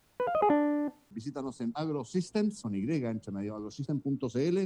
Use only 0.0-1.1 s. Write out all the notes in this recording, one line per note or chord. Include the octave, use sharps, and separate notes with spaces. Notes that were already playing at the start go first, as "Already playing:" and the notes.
B4
F5
D#5
G#4
D4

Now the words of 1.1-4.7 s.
Visítanos en AgroSystems, con Y, entre medio, agrosystem.cl.